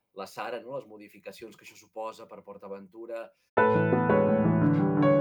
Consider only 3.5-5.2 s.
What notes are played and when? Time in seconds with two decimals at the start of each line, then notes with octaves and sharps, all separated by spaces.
3.57 A2 A4 B4
3.74 E3
3.92 B3
4.09 G#3 B4 C#5
4.27 A2
4.44 E3
4.61 D3
4.78 G3
4.97 D3
5.02 C#5